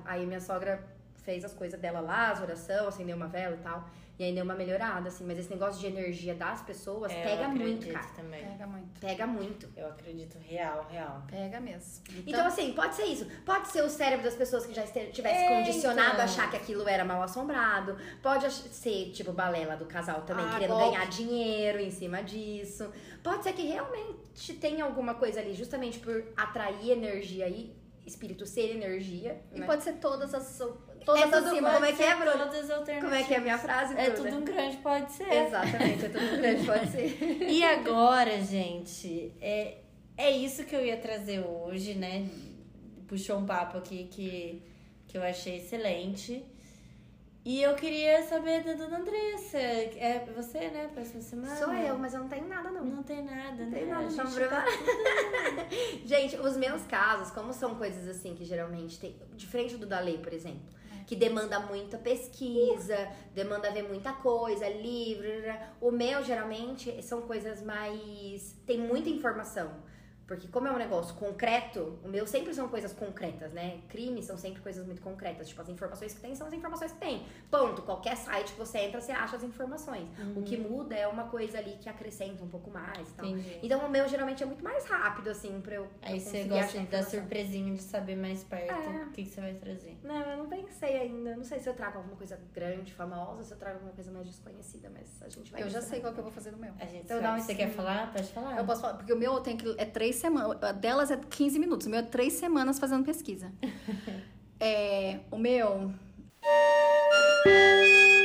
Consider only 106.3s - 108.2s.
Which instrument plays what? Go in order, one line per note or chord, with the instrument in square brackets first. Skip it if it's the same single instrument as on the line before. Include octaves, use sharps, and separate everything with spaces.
[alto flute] D5 [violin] A#5
[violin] F6
[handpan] G4 [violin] G#6 [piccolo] B6
[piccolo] D#7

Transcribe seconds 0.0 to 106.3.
Aí minha sogra fez as coisas dela lá, as orações, acendeu uma vela e tal. E aí deu uma melhorada, assim. Mas esse negócio de energia das pessoas É, pega muito, cara. também. Pega muito. Pega muito. Eu acredito real, real. Pega mesmo. Então, assim, pode ser isso. Pode ser o cérebro das pessoas que já este- tivesse É, condicionado então. a achar que aquilo era mal assombrado. Pode ser, tipo, balela do casal também, Ah, querendo golpe. ganhar dinheiro em cima disso. Pode ser que realmente tenha alguma coisa ali, justamente por atrair energia aí, espírito ser energia. E né? pode ser todas as. Todas É as tudo- acima. como é que é, Bruna? Todas as alternativas. Como é que é a minha frase, É Bruna? tudo um grande pode ser. Exatamente, é tudo grande, pode ser. E agora, gente, é, é isso que eu ia trazer hoje, né? Puxou um papo aqui que, que eu achei excelente. E eu queria saber da dona Andressa. É você, né? Próxima semana? Sou eu, mas eu não tenho nada, não. Não tem nada, Não né? tem nada, gente tá Gente, os meus casos, como são coisas assim que geralmente tem. Diferente do da lei, por exemplo. Que demanda muita pesquisa, demanda ver muita coisa, livro. O meu, geralmente, são coisas mais. tem muita informação. Porque como é um negócio concreto, o meu sempre são coisas concretas, né? Crimes são sempre coisas muito concretas. Tipo, as informações que tem são as informações que tem. Ponto. Qualquer site que você entra, você acha as informações. O que muda é uma coisa ali que acrescenta um pouco mais e tal. Entendi. Então o meu geralmente é muito mais rápido, assim, pra eu. Aí você gosta achar da informação. surpresinha de saber mais perto É. o que, que você vai trazer. Não, eu não pensei ainda. Não sei se eu trago alguma coisa grande, famosa, se eu trago alguma coisa mais desconhecida, mas a gente vai Eu já sei qual que eu vou fazer no meu. A gente Então dá um Você quer falar? Pode falar. Eu posso falar, porque o meu tem que. É três semanas. A delas é 15 minutos. O meu é três semanas fazendo pesquisa. é, o meu.